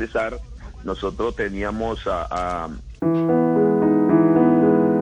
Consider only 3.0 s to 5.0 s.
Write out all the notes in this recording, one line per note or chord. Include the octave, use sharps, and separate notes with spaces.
E3
B3
G#3
D#4
E3
B3
G#3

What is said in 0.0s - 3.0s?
César nosotros teníamos a, a-